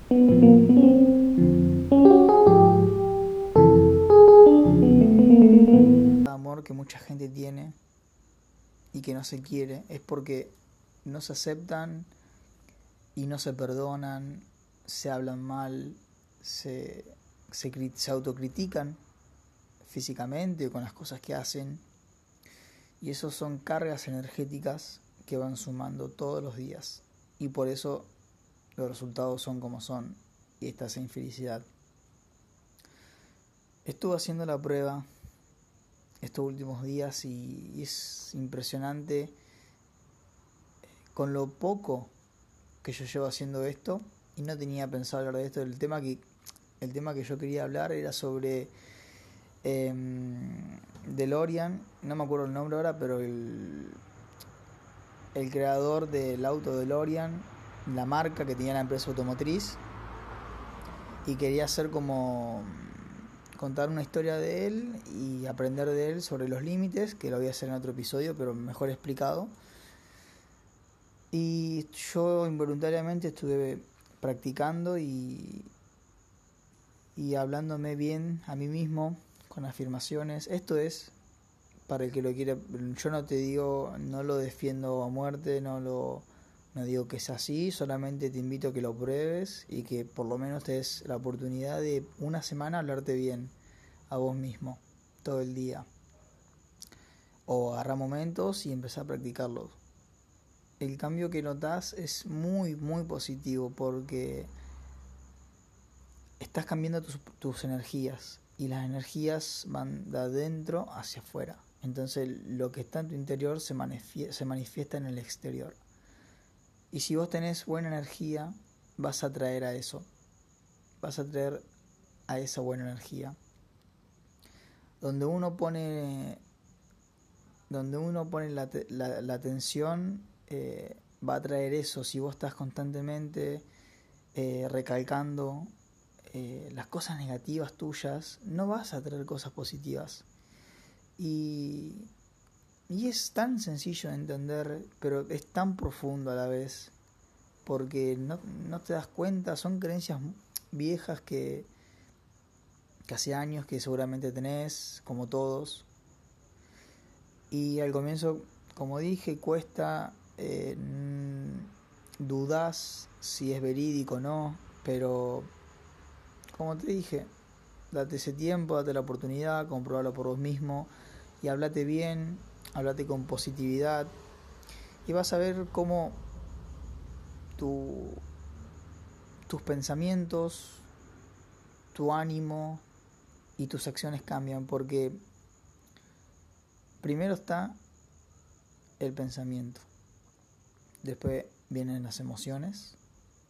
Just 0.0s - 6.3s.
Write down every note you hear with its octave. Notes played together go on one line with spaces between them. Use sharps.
B3
A2 F3 B3
A#3
B3
C#4
C4
F2 D3 F3
C#4
G4
F#4
G#4
G#2 F3 G4
F2 C3 E3 A4
G#4
G#4
D4
E2 C#3 F3
B3
A3
B3
A#3
A3
A#3
A#3
A2 E3 B3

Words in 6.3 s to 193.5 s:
de amor que mucha gente tiene y que no se quiere es porque no se aceptan y no se perdonan, se hablan mal, se, se, se autocritican físicamente con las cosas que hacen. Y eso son cargas energéticas que van sumando todos los días. Y por eso los resultados son como son y esta es infelicidad. Estuve haciendo la prueba estos últimos días y es impresionante con lo poco que yo llevo haciendo esto y no tenía pensado hablar de esto. El tema que, el tema que yo quería hablar era sobre eh, DeLorean, no me acuerdo el nombre ahora, pero el, el creador del auto DeLorean, la marca que tenía la empresa automotriz, y quería hacer como contar una historia de él y aprender de él sobre los límites, que lo voy a hacer en otro episodio, pero mejor explicado. Y yo involuntariamente estuve practicando y, y hablándome bien a mí mismo con afirmaciones. Esto es para el que lo quiera. Yo no te digo, no lo defiendo a muerte, no lo no digo que es así, solamente te invito a que lo pruebes y que por lo menos te des la oportunidad de una semana hablarte bien a vos mismo, todo el día. O agarra momentos y empezar a practicarlos el cambio que notas es muy, muy positivo porque estás cambiando tus, energías y las energías van de adentro hacia afuera. Entonces lo que está en tu interior se manifiesta, se manifiesta en el exterior. Y si vos tenés buena energía, vas a traer a eso. Vas a traer a esa buena energía. Donde uno pone donde uno pone la, la, la atención eh, va a traer eso si vos estás constantemente eh, recalcando eh, las cosas negativas tuyas, no vas a traer cosas positivas. Y, y es tan sencillo de entender, pero es tan profundo a la vez, porque no, no te das cuenta, son creencias viejas que, que hace años que seguramente tenés, como todos. Y al comienzo, como dije, cuesta eh, dudas si es verídico o no, pero como te dije, date ese tiempo, date la oportunidad, comprobalo por vos mismo y hablate bien, hablate con positividad y vas a ver cómo tu, tus pensamientos, tu ánimo y tus acciones cambian porque primero está el pensamiento. Después vienen las emociones.